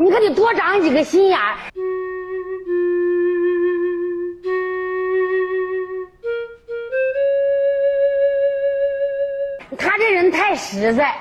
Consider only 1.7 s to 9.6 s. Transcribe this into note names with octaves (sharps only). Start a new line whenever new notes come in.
F#4
F4
F#4
A#4
A#4
C5
C#5